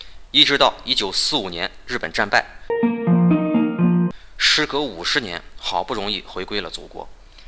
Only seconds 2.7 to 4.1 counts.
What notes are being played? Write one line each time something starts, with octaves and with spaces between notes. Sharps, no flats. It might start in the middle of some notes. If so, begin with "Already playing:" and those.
Already playing: A#4
A#3
F3
D#4
A#3
F3